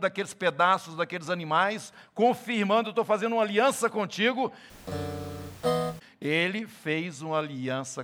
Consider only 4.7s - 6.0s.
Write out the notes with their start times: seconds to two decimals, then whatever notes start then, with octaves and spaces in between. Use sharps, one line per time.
4.88 F#2 D3
5.64 E3 B3 D#5 C6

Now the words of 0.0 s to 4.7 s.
daqueles pedaços, daqueles animais, confirmando: estou fazendo uma aliança contigo.